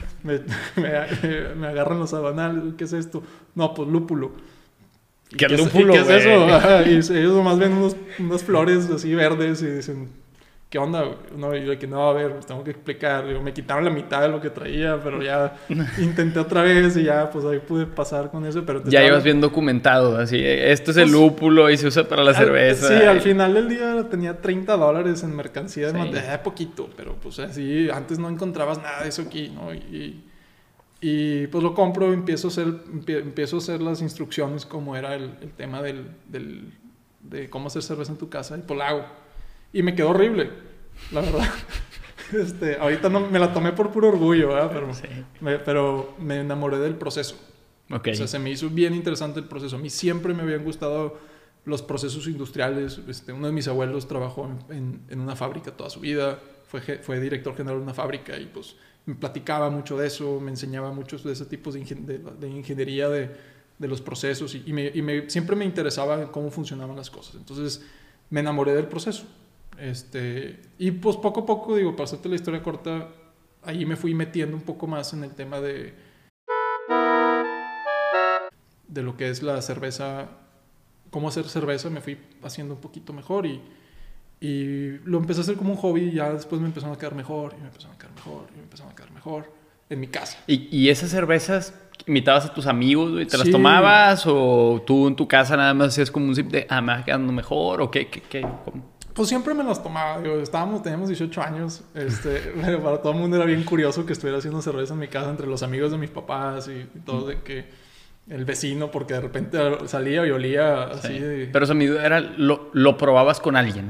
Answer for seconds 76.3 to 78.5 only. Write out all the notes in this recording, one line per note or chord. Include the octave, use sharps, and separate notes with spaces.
A4 B4
B3 E4 A#4 A#5
A5
D5 G#5
F#4 C#5 E5 A#5 E6 F6